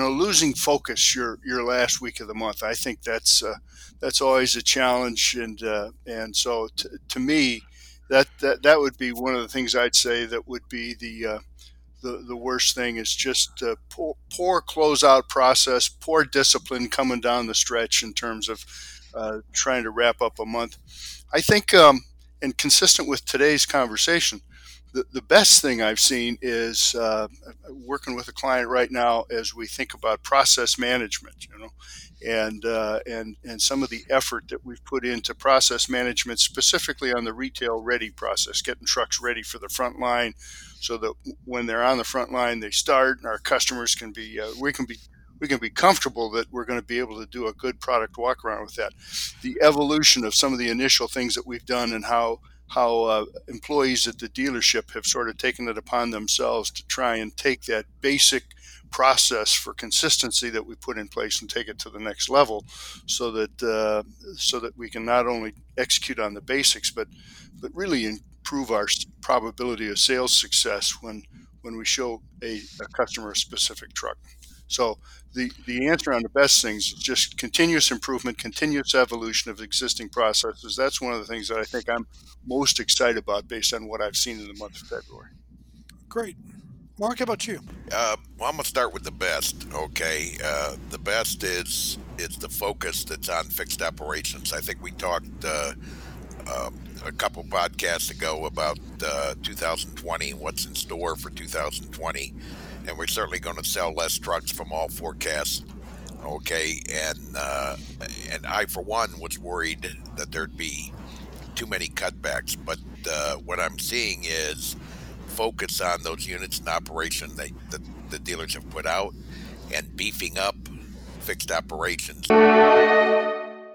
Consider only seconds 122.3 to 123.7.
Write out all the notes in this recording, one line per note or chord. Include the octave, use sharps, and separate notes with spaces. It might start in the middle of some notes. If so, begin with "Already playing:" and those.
Already playing: A3 D4 F#4 A4
D#5